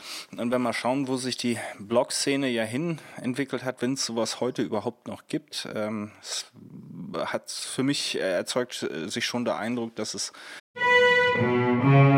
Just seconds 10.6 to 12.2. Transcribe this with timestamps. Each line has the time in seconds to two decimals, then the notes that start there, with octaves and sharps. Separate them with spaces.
10.79 B4
11.39 B2
11.82 C#3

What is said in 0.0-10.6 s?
Und wenn wir schauen, wo sich die Blog-Szene ja hin entwickelt hat, wenn es sowas heute überhaupt noch gibt, ähm, hat für mich äh, erzeugt äh, sich schon der Eindruck, dass es